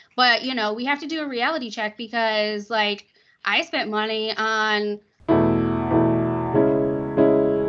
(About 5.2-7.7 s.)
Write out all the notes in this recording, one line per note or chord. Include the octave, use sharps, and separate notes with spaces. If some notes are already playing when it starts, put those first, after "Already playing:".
E2 B2 A3 E4
E2 B2 A3 E4
C#3 G#3 C#4 E4
C#3 G#3 C#4 E4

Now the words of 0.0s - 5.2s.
But, you know, we have to do a reality check because like I spent money on